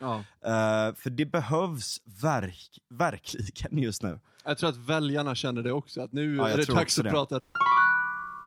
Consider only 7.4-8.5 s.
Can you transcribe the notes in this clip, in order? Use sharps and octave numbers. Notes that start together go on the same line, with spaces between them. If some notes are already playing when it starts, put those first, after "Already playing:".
F6
C#6
B5
D6
F#6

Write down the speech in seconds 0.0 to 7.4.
Ja. Uh, för det behövs verk, verkligen just nu. Jag tror att väljarna känner det också, att nu ja, är det dags att prata